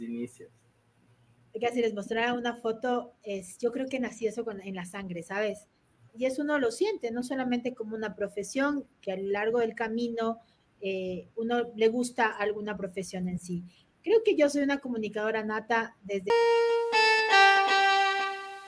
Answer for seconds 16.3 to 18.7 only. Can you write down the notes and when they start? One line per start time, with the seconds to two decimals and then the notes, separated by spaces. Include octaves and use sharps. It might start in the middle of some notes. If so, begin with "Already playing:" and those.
Already playing: A#4
16.93 A4
17.31 G4
17.69 G4